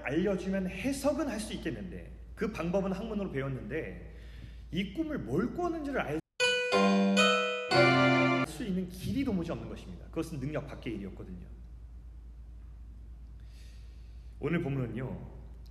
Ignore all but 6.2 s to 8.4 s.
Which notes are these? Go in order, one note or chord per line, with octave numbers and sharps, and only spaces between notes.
B4 B5
G2 F4
B4 D#5 E5
C3 F4 F#4 D5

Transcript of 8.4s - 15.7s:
수 있는 길이 도무지 없는 것입니다. 그것은 능력 밖의 일이었거든요. 오늘 본문은요.